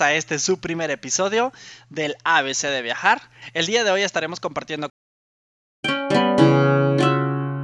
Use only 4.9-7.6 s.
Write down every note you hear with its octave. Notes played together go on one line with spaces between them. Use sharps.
C#4 G5
G3 B3
C#3 E3
F4 F#4 E5